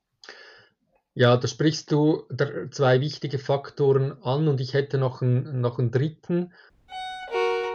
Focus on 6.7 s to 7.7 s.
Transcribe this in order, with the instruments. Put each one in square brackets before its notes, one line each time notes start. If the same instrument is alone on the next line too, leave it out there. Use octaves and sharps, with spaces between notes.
[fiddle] F#5
F#4 A#4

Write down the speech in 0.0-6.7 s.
Ja, da sprichst du zwei wichtige Faktoren an und ich hätte noch einen, noch einen dritten